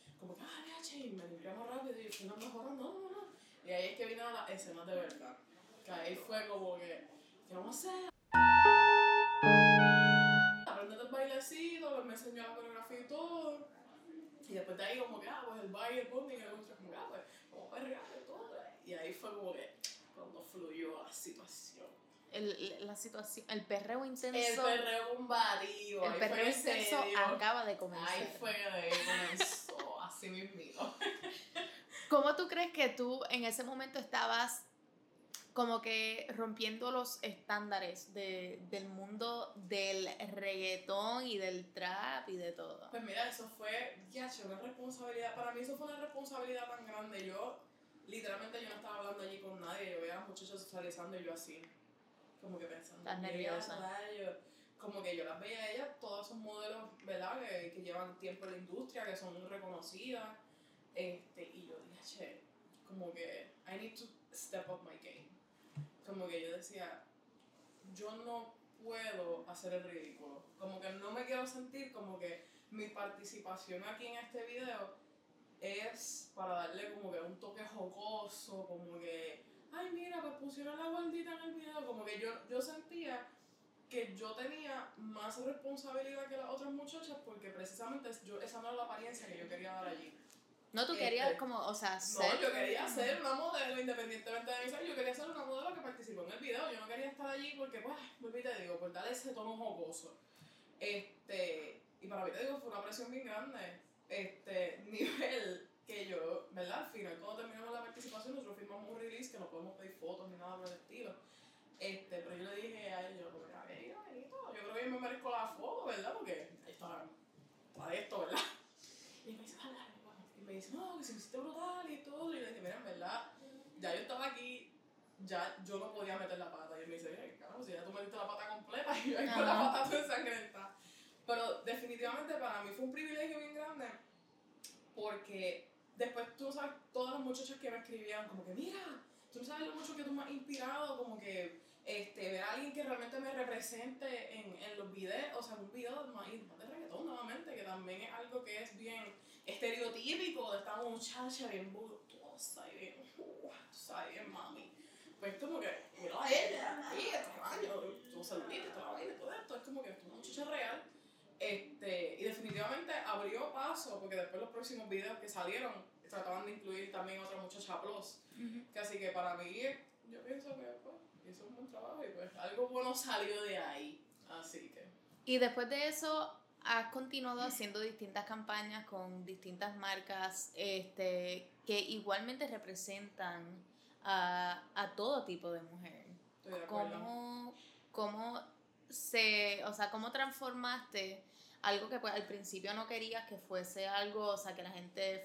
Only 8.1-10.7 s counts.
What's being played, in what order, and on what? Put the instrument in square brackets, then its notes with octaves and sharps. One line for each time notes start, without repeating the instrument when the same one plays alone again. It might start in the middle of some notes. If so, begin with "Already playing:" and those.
[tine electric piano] E2 [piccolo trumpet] A5 [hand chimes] A#5 F#6
[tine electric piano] G#4
[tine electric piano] D3 G#3 [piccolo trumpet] G#5
[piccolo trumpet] F#5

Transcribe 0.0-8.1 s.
Como que, ah, y me limpiamos rápido y fui mejorando, no, no, no. Y ahí es que vino la escena de verdad. Que ahí fue como que, ¿qué vamos a hacer?